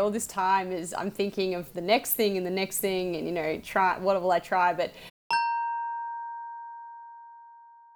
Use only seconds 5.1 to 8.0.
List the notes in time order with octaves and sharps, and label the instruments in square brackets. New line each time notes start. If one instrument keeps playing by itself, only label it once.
[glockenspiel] A#5 G6